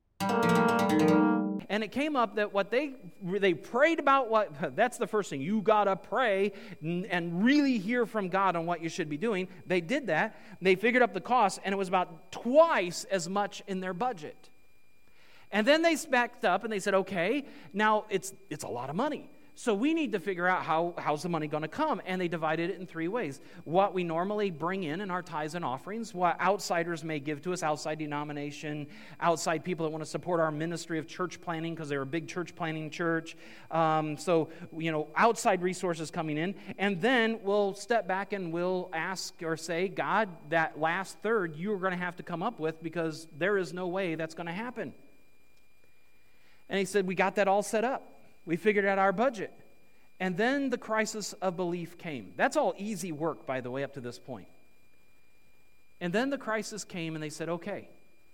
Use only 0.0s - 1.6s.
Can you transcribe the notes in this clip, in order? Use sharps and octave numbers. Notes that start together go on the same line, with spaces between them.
G3
A3 A#3
F3
A3
G3
A3
G3
D#3
F3
G3 A#3